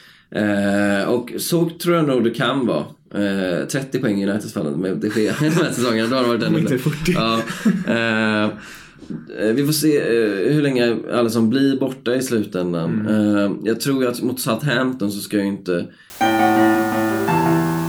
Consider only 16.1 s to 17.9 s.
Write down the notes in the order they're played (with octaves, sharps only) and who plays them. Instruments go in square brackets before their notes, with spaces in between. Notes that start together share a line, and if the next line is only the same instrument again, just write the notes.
[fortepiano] A2 G5
A2 F#5
A2
A2
A2
G3
E2 A5
E2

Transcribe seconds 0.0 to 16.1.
Eh, och så tror jag nog det kan vara. Eh, 30 poäng i Uniteds fallet med de Gea den här säsongen. Då har det varit ännu Inte fler. 40. Ja, eh, eh, vi får se eh, hur länge Alisson blir borta i slutändan. Eh, jag tror att mot Southampton så ska ju inte